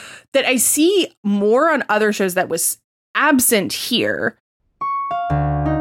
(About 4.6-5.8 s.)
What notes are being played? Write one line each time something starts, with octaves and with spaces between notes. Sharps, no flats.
C#6
F5
D2
D#4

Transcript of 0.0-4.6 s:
that I see more on other shows that was absent here